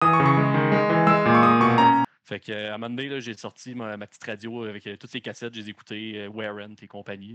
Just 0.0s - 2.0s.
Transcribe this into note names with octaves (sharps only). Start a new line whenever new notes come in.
E3 D#6
C#6
C#3
C#6
G#3
D#3
G#3
E3
G#3 E6
A#2
C#6
A#3 D#6
B2 C#6
C#4 A#5